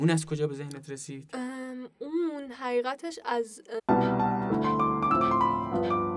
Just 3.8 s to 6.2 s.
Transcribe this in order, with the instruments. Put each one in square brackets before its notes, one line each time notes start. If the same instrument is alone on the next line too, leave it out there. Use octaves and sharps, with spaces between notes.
[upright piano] C2 B2 G3 B3 [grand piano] A5
[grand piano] A5
[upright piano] D2 D3 A3 E4
[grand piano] C6
D6
D6
[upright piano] A2 F3 C4 [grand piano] E6
[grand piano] D6
C6
B5
[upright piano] G2 F3 B3
[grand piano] D6